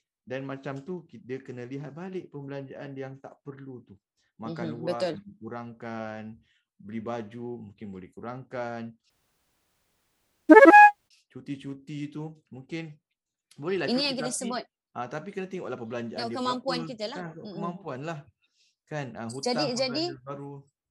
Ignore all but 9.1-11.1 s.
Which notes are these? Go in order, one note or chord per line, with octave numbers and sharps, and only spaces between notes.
D#4
A4
C#5
E4
G#5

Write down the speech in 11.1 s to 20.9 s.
cuti-cuti tu mungkin bolehlah Ini cuti yang kita sebut. Ah tapi kena tengoklah perbelanjaan Tengok dia kemampuan berapa. kita lah. Kan, Mm-mm. kemampuan lah. Kan ah, hutang Jadi- jadi- baru.